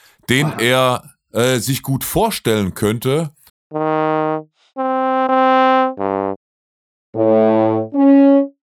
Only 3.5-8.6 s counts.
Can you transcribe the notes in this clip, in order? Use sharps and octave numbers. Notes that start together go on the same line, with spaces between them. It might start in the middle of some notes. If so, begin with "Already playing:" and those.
D#3
C4
C4
G2
A2
C#4